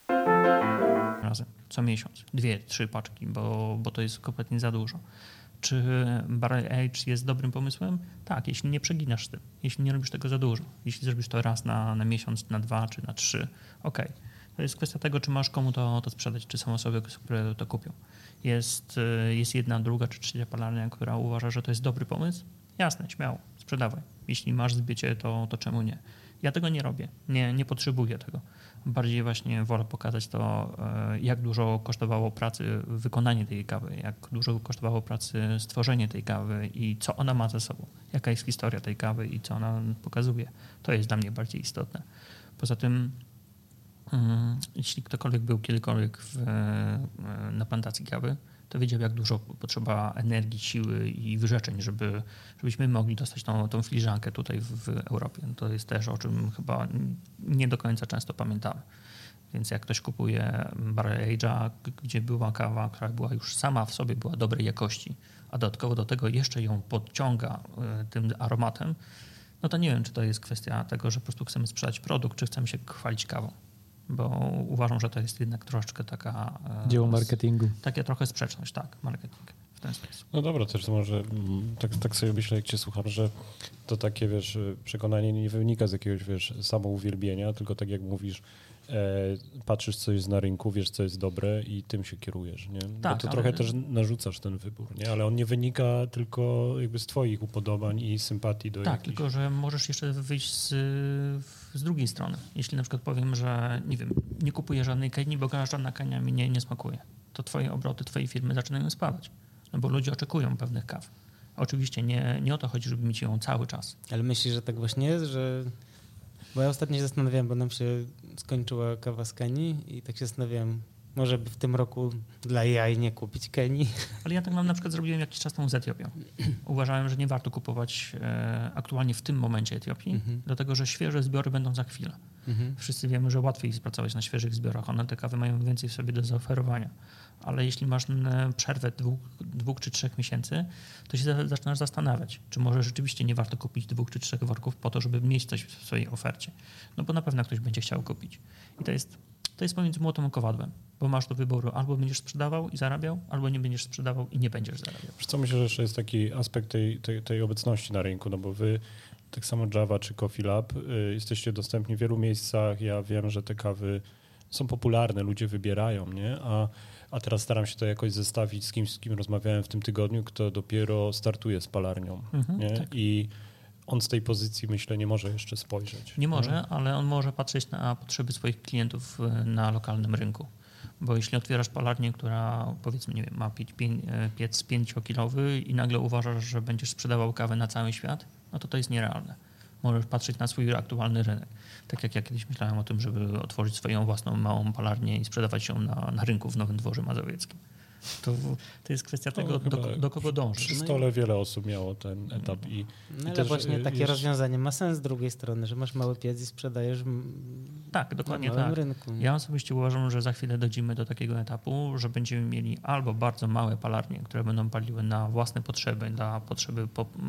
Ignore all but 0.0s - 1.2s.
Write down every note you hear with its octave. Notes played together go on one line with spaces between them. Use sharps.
C4 F4 C5
F3 A4
C4 F4 C5
A2
G3 A#3 E4
A2